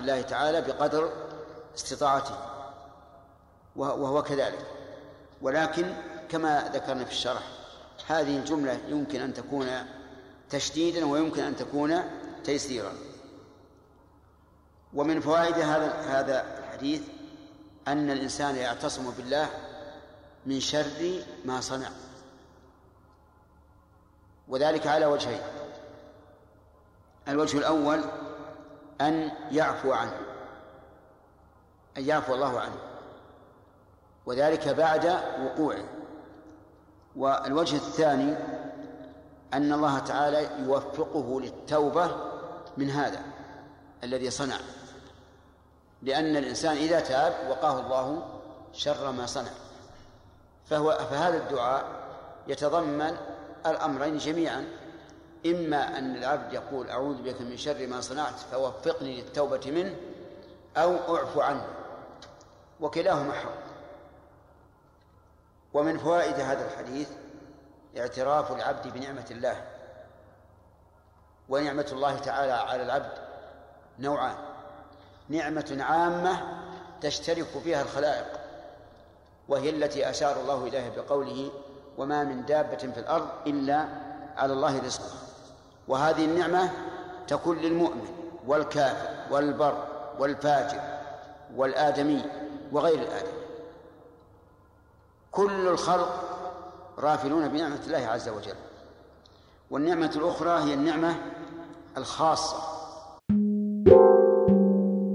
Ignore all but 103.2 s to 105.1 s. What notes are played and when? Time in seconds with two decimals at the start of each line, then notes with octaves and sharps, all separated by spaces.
103.30 G#3
103.86 F#4 G4 A4 A#4 C5
104.48 G3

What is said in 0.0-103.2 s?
الله تعالى بقدر استطاعته وهو كذلك. ولكن كما ذكرنا في الشرح هذه الجملة يمكن أن تكون تشديدا ويمكن أن تكون تيسيرا. ومن فوائد هذا هذا الحديث أن الإنسان يعتصم بالله من شر ما صنع. وذلك على وجهين. الوجه الأول أن يعفو عنه. أن يعفو الله عنه. وذلك بعد وقوعه. والوجه الثاني أن الله تعالى يوفقه للتوبة من هذا الذي صنع. لأن الإنسان إذا تاب وقاه الله شر ما صنع. فهو فهذا الدعاء يتضمن الأمرين جميعا. إما أن العبد يقول أعوذ بك من شر ما صنعت فوفقني للتوبة منه أو أعفو عنه. وكلاهما حق. ومن فوائد هذا الحديث اعتراف العبد بنعمة الله. ونعمة الله تعالى على العبد نوعان. نعمة عامة تشترك فيها الخلائق وهي التي أشار الله إليها بقوله وما من دابة في الأرض إلا على الله رزقها وهذه النعمة تكون للمؤمن والكافر والبر والفاجر والآدمي وغير الآدمي كل الخلق رافلون بنعمة الله عز وجل. والنعمة الأخرى هي النعمة الخاصة